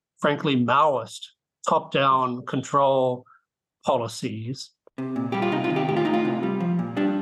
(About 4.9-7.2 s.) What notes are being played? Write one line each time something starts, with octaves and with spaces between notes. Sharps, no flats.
C3
A#2
G3 G4
F4
C3 D#4
F4
D#3
G4
A2 G4
F4
A2 D#4
F4
C3
G3
F3
A#2
G3 D4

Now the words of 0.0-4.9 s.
frankly, Maoist top down control policies